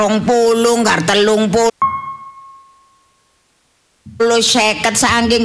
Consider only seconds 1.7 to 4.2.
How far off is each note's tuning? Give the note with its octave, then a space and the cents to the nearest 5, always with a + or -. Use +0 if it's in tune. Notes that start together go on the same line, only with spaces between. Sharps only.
C#6 -40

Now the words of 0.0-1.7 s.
20, gar 30,